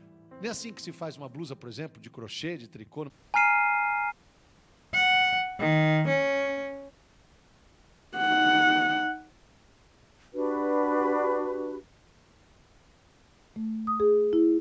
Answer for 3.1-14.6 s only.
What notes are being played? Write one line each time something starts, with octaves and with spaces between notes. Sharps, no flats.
G#5 A#5 F6 C7 D#7
F#5
D#3
C#4
D#4 F#5
D4 F#4 G4 B4
A3
D#6
G#4
E4